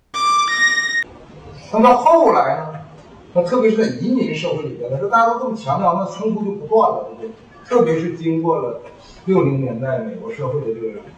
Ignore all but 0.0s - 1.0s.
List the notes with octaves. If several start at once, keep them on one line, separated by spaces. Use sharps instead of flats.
D6
A#6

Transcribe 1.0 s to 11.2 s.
那么后来呢？那特别是在移民社会里边，那说大家都这么强调，那冲突就不断了，对不对？特别是经过了六零年代美国社会的这个